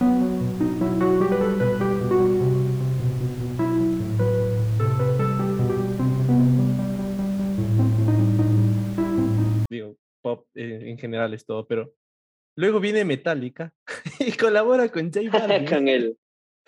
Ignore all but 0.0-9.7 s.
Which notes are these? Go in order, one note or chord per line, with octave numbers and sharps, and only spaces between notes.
F#3 B3
F#3
B2
B2 D#4
F#3 E4
F#3 F#4
G3 G4
B4
G3 A4
B2 B4
G3 G4
B2
F#4
G3
C3
C3
C3
B2
B2
B2
F#3 E4
F#3
A2
F#3 B4
A2
A2
C3 A4
C3 B4
G3 A4
G3 G4
B2
G4
G3
C3 C4
C3
B3
C3
G3
G3
G3
G3
G3
A2
A2 C4
A2
D#4
G3
A2 D#4
G3
G3
G3 E4
A2 C4
A2 D#4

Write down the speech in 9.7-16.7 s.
Digo, pop eh, en general es todo, pero luego viene Metallica y colabora con J Balvin. con él.